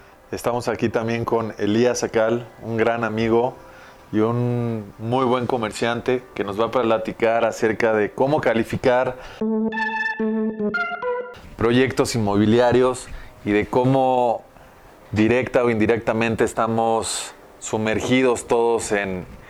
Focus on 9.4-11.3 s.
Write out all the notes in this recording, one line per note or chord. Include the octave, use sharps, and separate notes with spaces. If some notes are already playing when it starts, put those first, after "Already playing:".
A3
A5
A3
G#3
F5
B4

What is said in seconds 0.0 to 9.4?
Estamos aquí también con Elías Acal, un gran amigo y un muy buen comerciante que nos va a platicar acerca de cómo calificar